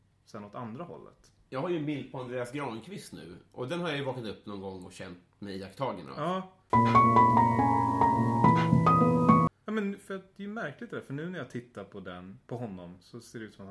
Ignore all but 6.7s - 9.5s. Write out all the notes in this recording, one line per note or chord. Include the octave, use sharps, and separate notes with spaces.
A#2 B5
C#6
A#2
B5
A#2
A#5
C#4 G#5
C#4
A#5
A#2
E3 B5
E3
D#6
B3
E3 C#6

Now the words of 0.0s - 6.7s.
sen åt andra hållet. Jag har ju en bild på Andreas Granqvist nu. Och den har jag ju vaknat upp någon gång och känt mig iakttagen av. Ja,